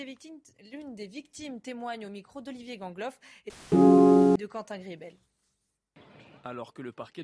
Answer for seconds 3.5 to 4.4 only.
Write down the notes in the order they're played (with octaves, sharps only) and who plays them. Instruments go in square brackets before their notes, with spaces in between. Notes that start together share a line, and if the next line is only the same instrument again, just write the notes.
[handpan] F#3 C#4 F4 G#4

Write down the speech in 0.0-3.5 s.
victimes, l'une des victimes témoigne au micro d'Olivier Gangloff et